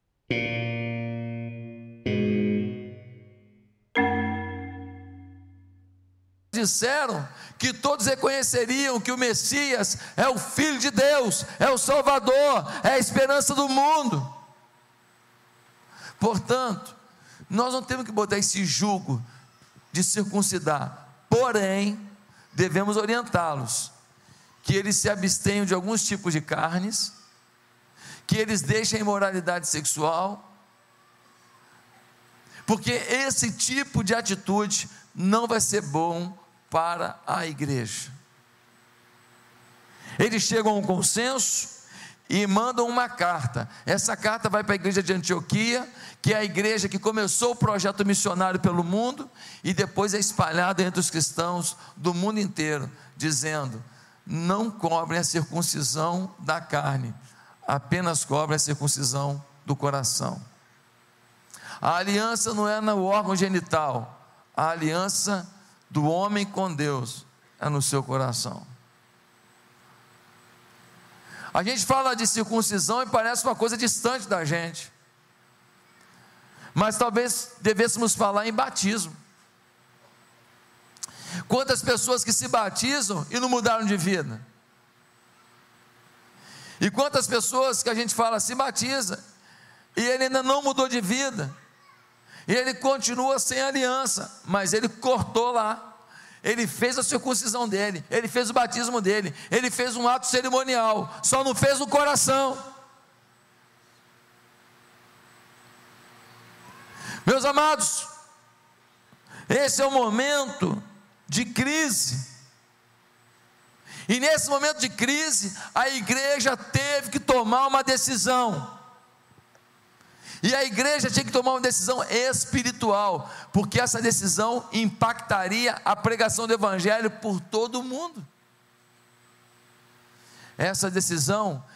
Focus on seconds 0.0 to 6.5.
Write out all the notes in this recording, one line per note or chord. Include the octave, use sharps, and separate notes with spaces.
A#2
G#2 B2
F#2 A3 C#4 A#4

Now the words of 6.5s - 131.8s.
disseram que todos reconheceriam que o Messias é o Filho de Deus, é o Salvador, é a esperança do mundo. Portanto, nós não temos que botar esse jugo de circuncidar, porém, devemos orientá-los que eles se abstenham de alguns tipos de carnes, que eles deixem a imoralidade sexual, porque esse tipo de atitude não vai ser bom para a igreja. Eles chegam a um consenso, e mandam uma carta. Essa carta vai para a igreja de Antioquia, que é a igreja que começou o projeto missionário pelo mundo e depois é espalhada entre os cristãos do mundo inteiro, dizendo: não cobrem a circuncisão da carne, apenas cobrem a circuncisão do coração. A aliança não é no órgão genital, a aliança do homem com Deus é no seu coração. A gente fala de circuncisão e parece uma coisa distante da gente. Mas talvez devêssemos falar em batismo. Quantas pessoas que se batizam e não mudaram de vida? E quantas pessoas que a gente fala se batiza e ele ainda não mudou de vida? E ele continua sem aliança, mas ele cortou lá ele fez a circuncisão dele, ele fez o batismo dele, ele fez um ato cerimonial, só não fez no coração. Meus amados, esse é o momento de crise. E nesse momento de crise, a igreja teve que tomar uma decisão. E a igreja tinha que tomar uma decisão espiritual, porque essa decisão impactaria a pregação do evangelho por todo o mundo. Essa decisão